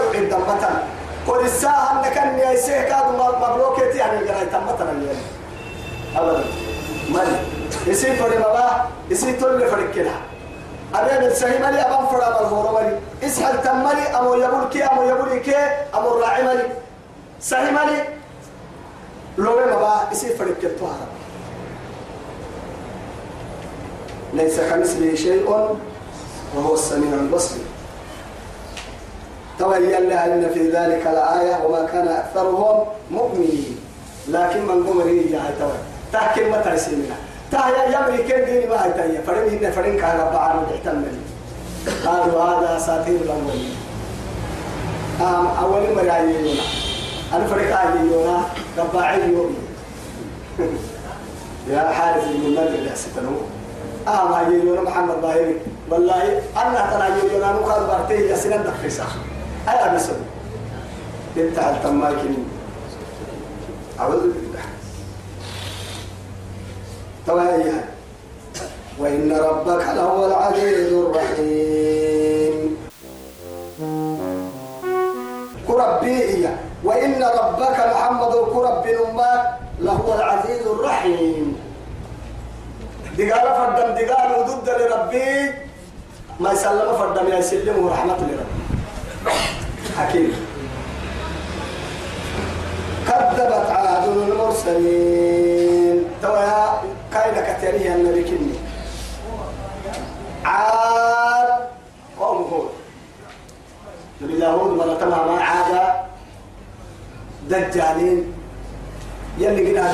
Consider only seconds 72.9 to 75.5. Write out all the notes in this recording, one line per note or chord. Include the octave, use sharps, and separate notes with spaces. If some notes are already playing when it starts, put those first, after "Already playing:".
C2
F2
D#3
F#2
C3
F#4
B3